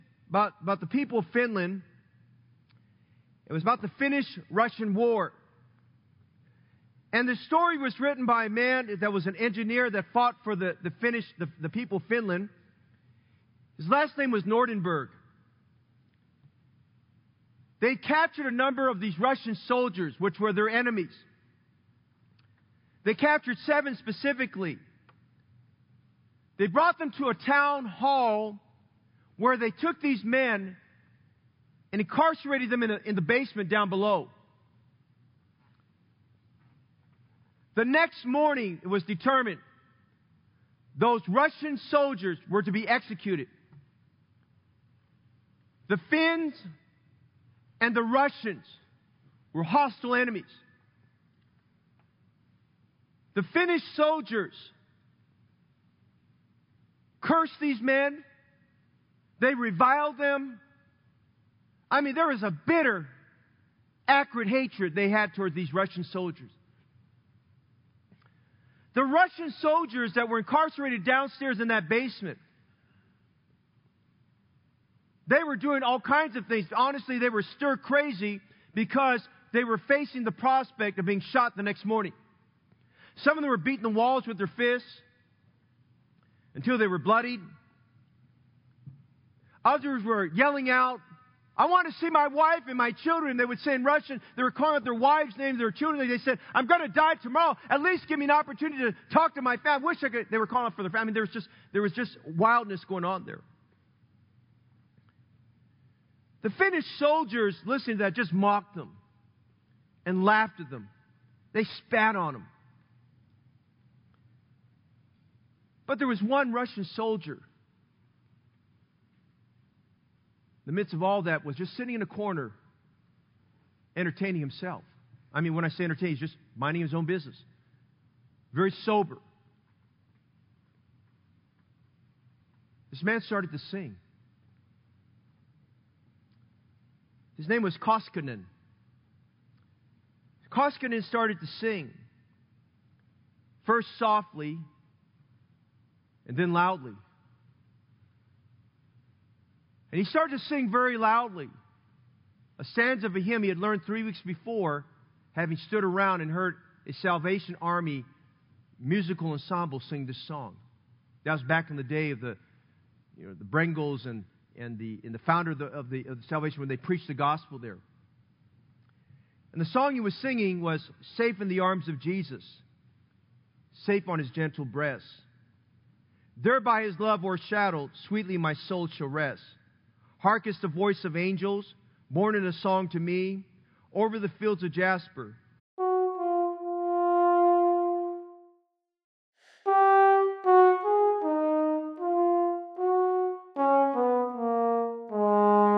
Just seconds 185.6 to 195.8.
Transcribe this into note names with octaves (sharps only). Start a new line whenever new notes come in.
F#4
F4
F4
G4
F#4
G#4
D#4
F4
F#4
C#4
B3
A#3
G#3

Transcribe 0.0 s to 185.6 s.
about, about the people of Finland. It was about the Finnish-Russian War. And the story was written by a man that was an engineer that fought for the, the Finnish, the, the people of Finland. His last name was Nordenberg. They captured a number of these Russian soldiers, which were their enemies. They captured seven specifically. They brought them to a town hall where they took these men and incarcerated them in, a, in the basement down below. The next morning, it was determined those Russian soldiers were to be executed. The Finns and the Russians were hostile enemies. The Finnish soldiers cursed these men. They reviled them. I mean, there was a bitter, acrid hatred they had toward these Russian soldiers. The Russian soldiers that were incarcerated downstairs in that basement, they were doing all kinds of things. Honestly, they were stir crazy because they were facing the prospect of being shot the next morning. Some of them were beating the walls with their fists until they were bloodied. Others were yelling out, I want to see my wife and my children. They would say in Russian, they were calling out their wives' names, their children. They said, I'm going to die tomorrow. At least give me an opportunity to talk to my family. Wish I could. They were calling out for their family. Mean, there was just, there was just wildness going on there. The Finnish soldiers, listening to that, just mocked them and laughed at them. They spat on them. But there was one Russian soldier. In the midst of all that was just sitting in a corner, entertaining himself. I mean, when I say entertaining, he's just minding his own business. Very sober. This man started to sing. His name was Koskinen. Koskinen started to sing. First softly, and then loudly. And he started to sing very loudly. A stanza of a hymn he had learned three weeks before, having stood around and heard a Salvation Army musical ensemble sing this song. That was back in the day of the, you know, the Brengels and, and, the, and the founder of the, of, the, of the Salvation when they preached the gospel there. And the song he was singing was Safe in the Arms of Jesus, safe on his gentle breast. There by his love o'ershadowed, sweetly my soul shall rest. Harkest the voice of angels, born in a song to me, over the fields of jasper,